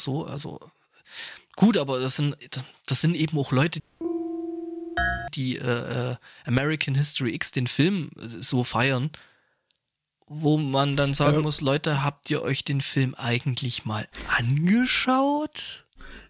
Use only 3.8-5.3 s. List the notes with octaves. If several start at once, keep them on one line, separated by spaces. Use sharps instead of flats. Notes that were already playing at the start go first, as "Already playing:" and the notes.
E4 F4
B1 F5 E6 F#6 G#6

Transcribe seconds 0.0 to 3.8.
so, also gut, aber das sind, das sind eben auch Leute,